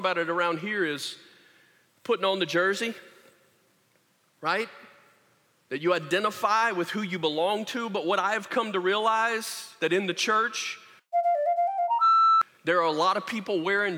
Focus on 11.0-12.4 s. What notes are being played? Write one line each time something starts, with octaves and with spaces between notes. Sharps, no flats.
F5
F5
D5
F5
F5
G5
F5
A#5
E6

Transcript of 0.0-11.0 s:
about it around here is putting on the jersey, right? That you identify with who you belong to. But what I've come to realize that in the church,